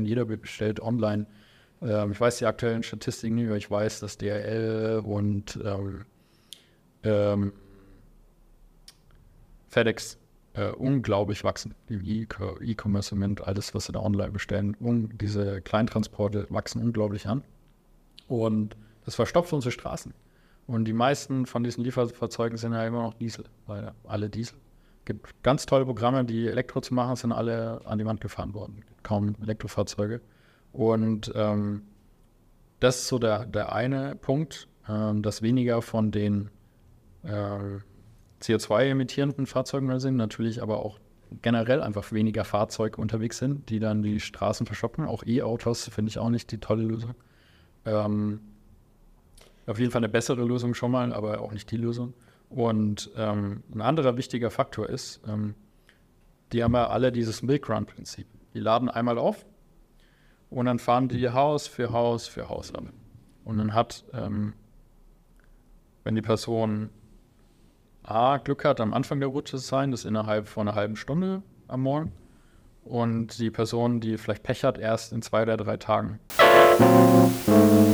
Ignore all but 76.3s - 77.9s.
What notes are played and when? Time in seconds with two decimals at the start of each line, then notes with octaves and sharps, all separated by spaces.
76.39 F4 A4 B4 C#5 D5 E5
76.79 A#2 F#3 C4 F4
77.48 G#2 A3